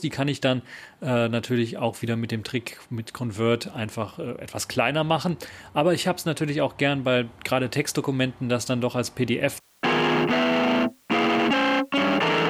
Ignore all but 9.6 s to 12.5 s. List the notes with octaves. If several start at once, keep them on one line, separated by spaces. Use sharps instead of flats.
D#3 B3 F4 G#4 A#4
A2 B3 B4 E5
A#3 E4 G#4 B4 F5
C#4 C5
G2 C#4
D3 E3 G#3 D4 A4 A#4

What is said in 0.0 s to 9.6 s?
Die kann ich dann äh, natürlich auch wieder mit dem Trick mit Convert einfach äh, etwas kleiner machen. Aber ich habe es natürlich auch gern bei gerade Textdokumenten das dann doch als PDF